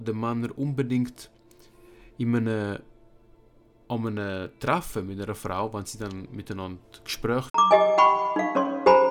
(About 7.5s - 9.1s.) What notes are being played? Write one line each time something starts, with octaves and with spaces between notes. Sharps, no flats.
A#5 D6
G4 D#5 G#5
F#5 G5 B5 C#6
D#4 F5
C#4 C#5 C6
G4 C5 G#5 A#5 B5